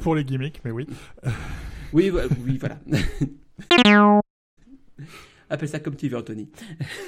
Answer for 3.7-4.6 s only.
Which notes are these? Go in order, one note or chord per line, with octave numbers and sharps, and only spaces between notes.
F4
B3
G#3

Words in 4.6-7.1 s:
Appelle ça comme tu veux, Anthony.